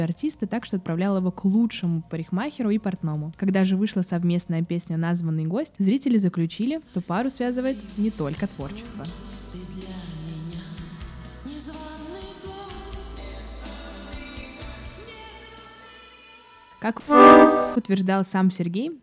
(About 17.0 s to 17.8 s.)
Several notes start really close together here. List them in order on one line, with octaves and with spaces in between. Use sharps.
D4 B3 G4 D#4